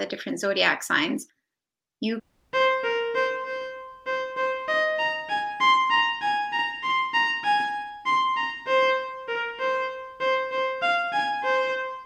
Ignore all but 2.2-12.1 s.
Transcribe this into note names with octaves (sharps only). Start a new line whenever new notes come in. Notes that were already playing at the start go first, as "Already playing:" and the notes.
C5
A#4
C5
C5
C5
C5
D#5
A#5
G#5
C6
A#5
G#5
A#5
C6
A#5
G#5
C6
A#5
C5
A#4
C5
C5
C5
F5
G#5
C5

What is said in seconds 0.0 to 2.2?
the different zodiac signs you